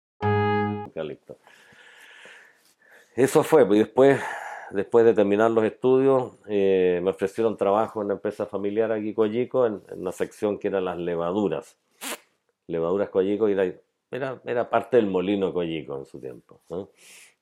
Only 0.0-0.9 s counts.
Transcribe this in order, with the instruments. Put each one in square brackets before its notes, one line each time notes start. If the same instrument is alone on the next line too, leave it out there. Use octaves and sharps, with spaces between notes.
[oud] G#2 [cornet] G#4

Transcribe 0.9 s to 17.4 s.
de eucalipto. Eso fue, pues después, después de terminar los estudios, eh, me ofrecieron trabajo en una empresa familiar aquí Coyico, en, en una sección que era las levaduras. Levaduras Coyico era, era, era parte del molino Coyico en su tiempo.